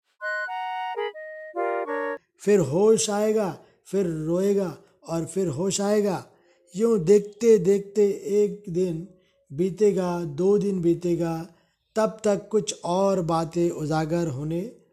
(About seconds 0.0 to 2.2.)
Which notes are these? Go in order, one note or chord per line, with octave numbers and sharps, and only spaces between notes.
D#5 C6 F#6
F#5 A#5
G#4 A#4 B5
D#5
F4 G4 A#4 D5
D4 A#4 C#5 C#6